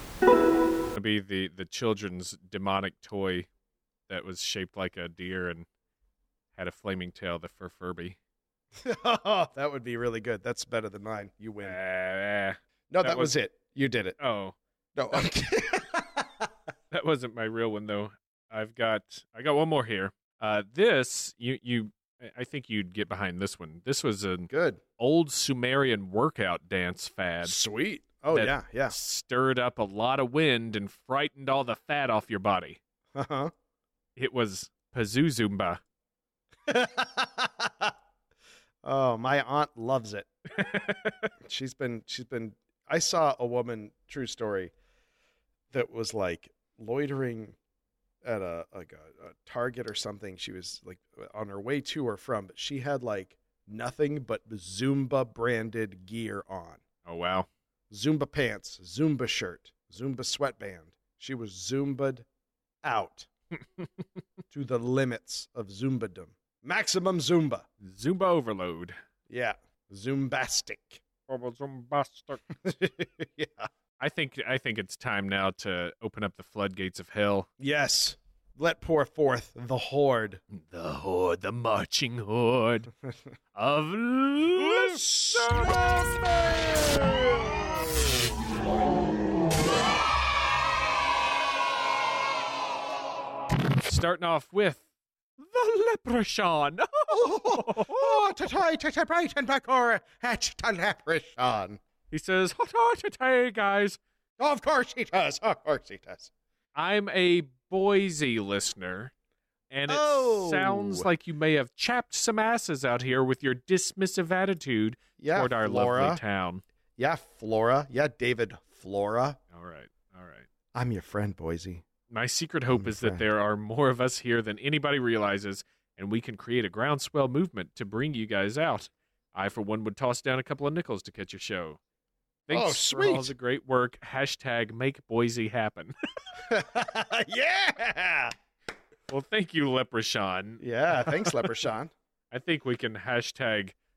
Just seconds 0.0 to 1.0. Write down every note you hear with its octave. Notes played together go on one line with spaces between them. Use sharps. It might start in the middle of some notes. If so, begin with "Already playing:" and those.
F#4
B4
E4